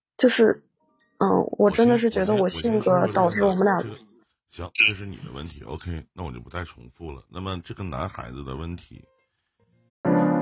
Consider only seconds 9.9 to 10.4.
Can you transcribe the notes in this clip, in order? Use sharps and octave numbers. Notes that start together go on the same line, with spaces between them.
C#3 F3 G#3 B3 D4